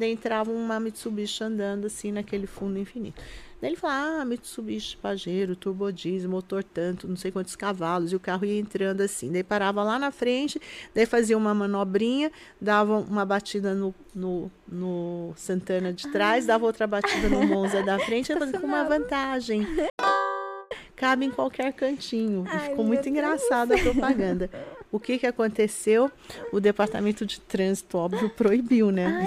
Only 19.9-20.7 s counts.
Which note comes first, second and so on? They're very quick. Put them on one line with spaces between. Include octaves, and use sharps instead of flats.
B4 G4 C#5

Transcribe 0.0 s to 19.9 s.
daí entrava uma Mitsubishi andando assim naquele fundo infinito. Daí ele falou: ah, Mitsubishi Pajero, turbodiesel, motor tanto, não sei quantos cavalos, e o carro ia entrando assim. Daí parava lá na frente, daí fazia uma manobrinha, dava uma batida no, no, no Santana de trás, ah. dava outra batida no Monza da frente, com uma vantagem.